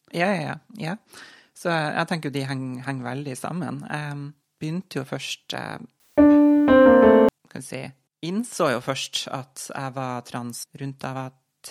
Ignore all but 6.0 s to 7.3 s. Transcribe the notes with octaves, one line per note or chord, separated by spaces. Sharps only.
D4
C4
A#3
A3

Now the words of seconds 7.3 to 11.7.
Kan vi si Innså jo først at jeg var trans rundt da jeg var